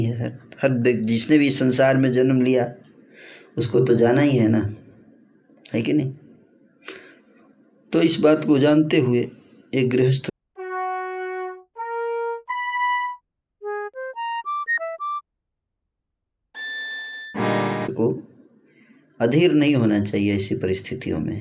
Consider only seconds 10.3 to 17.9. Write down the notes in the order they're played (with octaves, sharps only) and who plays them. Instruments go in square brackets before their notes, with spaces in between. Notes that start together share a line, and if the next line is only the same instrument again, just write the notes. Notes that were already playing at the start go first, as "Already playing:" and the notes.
[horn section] F#4
A#4
B5
[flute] G#4
C5
A#5
D6
A#6
E5
D6
[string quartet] A6
A#2 D3 G3 G#3 D#4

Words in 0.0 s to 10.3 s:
है हर जिसने भी संसार में जन्म लिया, उसको तो जाना ही है ना? है कि नहीं? तो इस बात को जानते हुए एक गृहस्थ